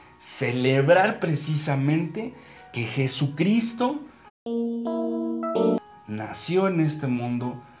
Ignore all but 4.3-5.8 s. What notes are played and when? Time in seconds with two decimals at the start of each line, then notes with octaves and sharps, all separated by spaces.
4.46 A#3
4.85 A#3 E4
5.43 E5
5.55 F#3 A3 A#3 D4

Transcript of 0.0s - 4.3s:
celebrar precisamente que Jesucristo